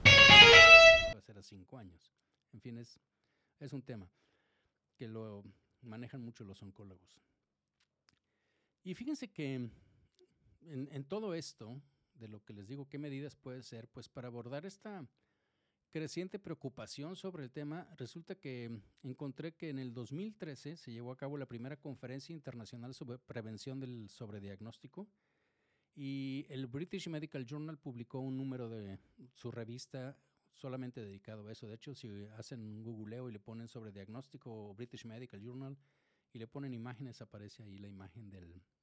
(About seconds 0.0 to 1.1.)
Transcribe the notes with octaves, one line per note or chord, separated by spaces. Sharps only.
C#5
C#5
G#4
A#4
E5